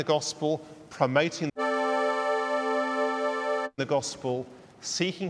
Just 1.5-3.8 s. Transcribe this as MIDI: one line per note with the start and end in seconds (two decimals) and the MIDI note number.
1.58 3.65 60
1.58 3.65 69
1.58 3.65 74